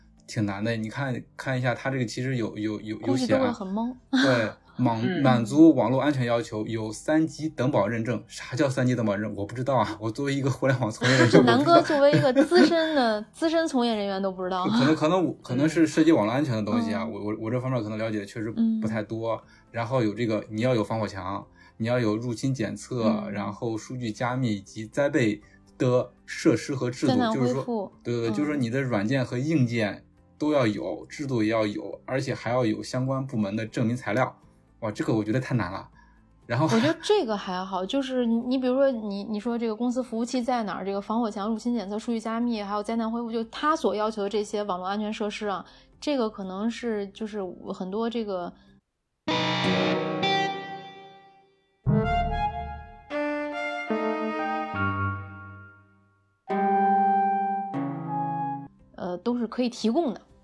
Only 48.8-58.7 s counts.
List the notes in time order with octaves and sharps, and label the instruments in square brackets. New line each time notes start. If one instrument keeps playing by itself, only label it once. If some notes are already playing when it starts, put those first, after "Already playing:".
[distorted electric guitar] D#4 B4
[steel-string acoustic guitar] D#3 F#3 C#4
[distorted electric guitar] G4
[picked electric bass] C3 D#3 G#3 [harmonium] A3
[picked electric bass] D1 [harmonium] F5
[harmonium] G#5
[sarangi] D4
F5
[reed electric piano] A3 [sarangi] D#4
[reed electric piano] G5
G2 C#6 F6
[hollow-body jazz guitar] G3 G#3 [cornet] G5
[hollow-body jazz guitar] C#3 E3
[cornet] G#5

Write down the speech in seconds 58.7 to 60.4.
呃都是可以提供的，